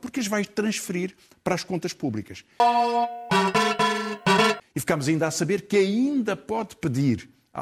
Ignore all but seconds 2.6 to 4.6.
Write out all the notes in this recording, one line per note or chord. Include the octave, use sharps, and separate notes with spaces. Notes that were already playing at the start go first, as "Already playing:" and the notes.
Already playing: A#3
F#3
G#3
G#3
F#3
G#3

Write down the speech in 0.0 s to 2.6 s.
porque as vai transferir para as contas públicas.